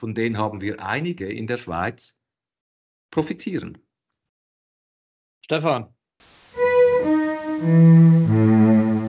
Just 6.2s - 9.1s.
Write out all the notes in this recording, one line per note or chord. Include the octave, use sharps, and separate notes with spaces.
B4
D#4
E3
A2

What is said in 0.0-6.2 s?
von denen haben wir einige in der Schweiz, profitieren. Stefan,